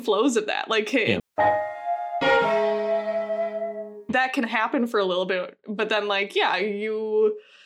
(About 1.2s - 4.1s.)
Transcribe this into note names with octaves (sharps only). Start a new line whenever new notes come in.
D#5 F5 G#5 A#6
C4 A#4
G#3 E5